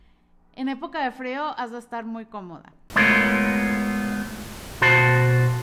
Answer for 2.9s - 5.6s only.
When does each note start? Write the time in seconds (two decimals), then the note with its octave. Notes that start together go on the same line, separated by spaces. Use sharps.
2.96 G#3 A3 B3 F4 A#4 C#5
4.81 B2 F#4 C5 A5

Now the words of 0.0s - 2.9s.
En época de frío has de estar muy cómoda